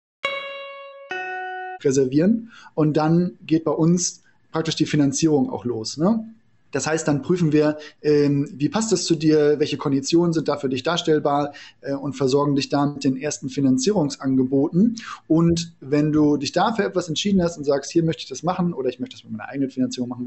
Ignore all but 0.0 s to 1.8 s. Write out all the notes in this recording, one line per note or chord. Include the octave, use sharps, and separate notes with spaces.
C#5
F#4